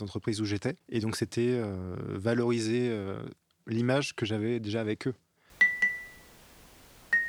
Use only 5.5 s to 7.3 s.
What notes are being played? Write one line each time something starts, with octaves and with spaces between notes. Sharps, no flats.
B6
B6
A#6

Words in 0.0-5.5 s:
entreprises où j'étais. Et donc, c'était euh, valoriser euh, l'image que j'avais déjà avec eux.